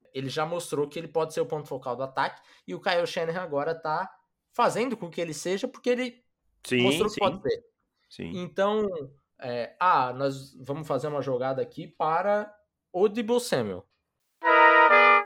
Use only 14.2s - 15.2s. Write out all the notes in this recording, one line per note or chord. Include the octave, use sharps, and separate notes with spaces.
E4 A#4 B4 D#5 A#5
B3 G#4 A#4 D5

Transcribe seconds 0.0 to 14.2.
ele já mostrou que ele pode ser o ponto focal do ataque, e o Kyle Shanahan agora tá fazendo com que ele seja, porque ele sim, mostrou que pode ser. Sim. Então, é, ah, nós vamos fazer uma jogada aqui para o Debo Samuel.